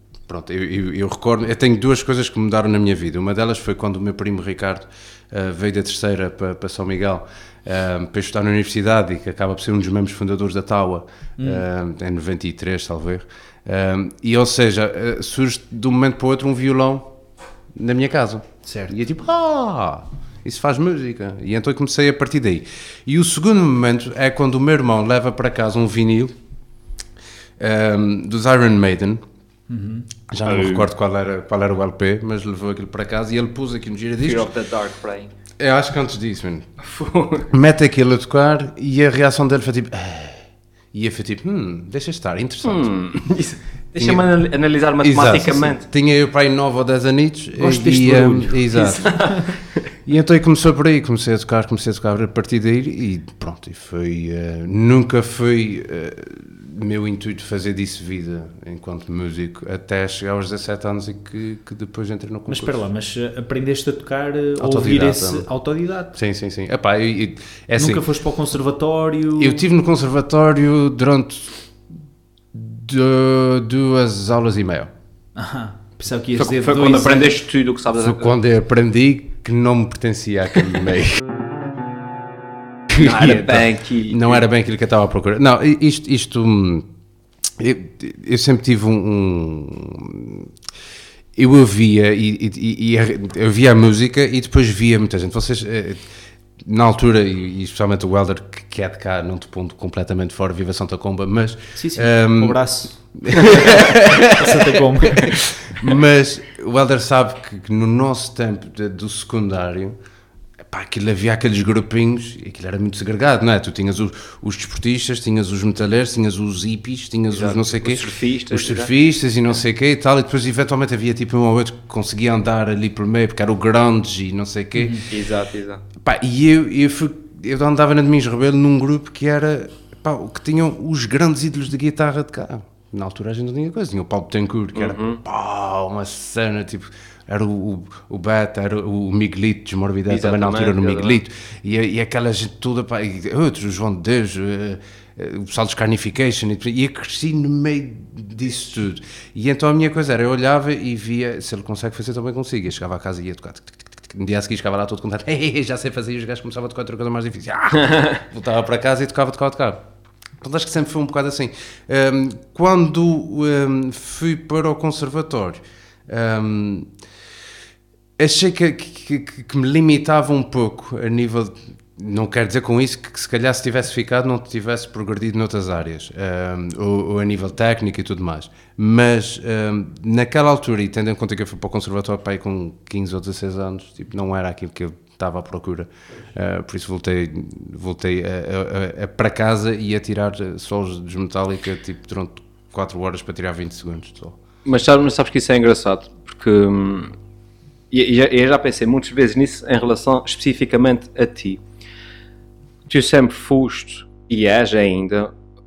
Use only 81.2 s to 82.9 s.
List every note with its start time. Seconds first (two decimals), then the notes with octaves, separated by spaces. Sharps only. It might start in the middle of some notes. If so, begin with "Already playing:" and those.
Already playing: C3
81.29 A#2
81.40 A#2
81.51 D3
81.61 C#3
81.77 B2